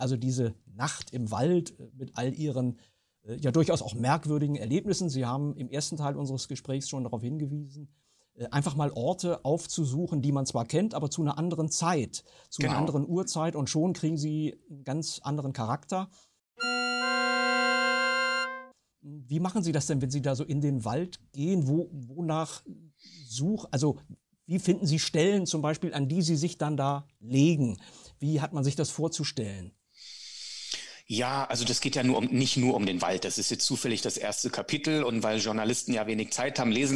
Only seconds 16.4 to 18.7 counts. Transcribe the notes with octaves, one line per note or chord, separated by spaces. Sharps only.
B3 F6
C5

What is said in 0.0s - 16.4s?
Also diese Nacht im Wald äh, mit all ihren äh, ja durchaus auch merkwürdigen Erlebnissen. Sie haben im ersten Teil unseres Gesprächs schon darauf hingewiesen, äh, einfach mal Orte aufzusuchen, die man zwar kennt, aber zu einer anderen Zeit, zu genau. einer anderen Uhrzeit und schon kriegen sie einen ganz anderen Charakter.